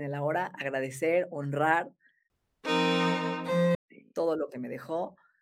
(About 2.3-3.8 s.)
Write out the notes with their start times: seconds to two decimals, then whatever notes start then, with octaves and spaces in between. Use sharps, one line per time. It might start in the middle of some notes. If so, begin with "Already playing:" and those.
2.64 F3 C4 D#4 A#4
3.45 F3 C5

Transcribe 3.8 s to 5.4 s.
todo lo que me dejó.